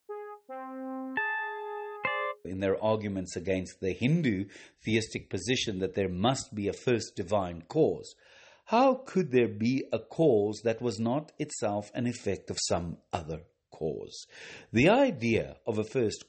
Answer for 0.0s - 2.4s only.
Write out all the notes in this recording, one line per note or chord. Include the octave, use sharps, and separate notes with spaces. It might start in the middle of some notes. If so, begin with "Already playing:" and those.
G#4
C4
G#4 A5
C5 D5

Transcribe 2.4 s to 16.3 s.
in their arguments against the Hindu theistic position that there must be a first divine cause. How could there be a cause that was not itself an effect of some other cause? The idea of a first